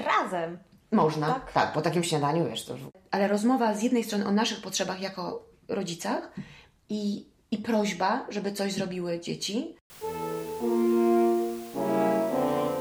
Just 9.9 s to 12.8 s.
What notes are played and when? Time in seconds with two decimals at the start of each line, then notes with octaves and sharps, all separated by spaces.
10.02 E2 A4
10.61 A#3 F4
11.74 C#3 F#3 G3 A#3 C#4 E4
12.29 F2 D3 B3 C4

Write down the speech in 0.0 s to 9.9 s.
razem. Można, Tak. tak. po takim śniadaniu, wiesz, to... Ale rozmowa z jednej strony o naszych potrzebach jako rodzicach i, i prośba, żeby coś zrobiły dzieci.